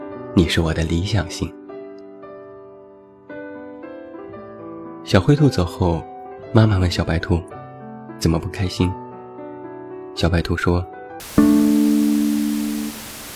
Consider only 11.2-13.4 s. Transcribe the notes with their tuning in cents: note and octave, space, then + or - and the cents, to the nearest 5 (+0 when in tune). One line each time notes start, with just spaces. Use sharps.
A3 +0 D4 +0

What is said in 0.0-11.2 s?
你是我的理想型。小灰兔走后，妈妈问小白兔：“怎么不开心？”小白兔说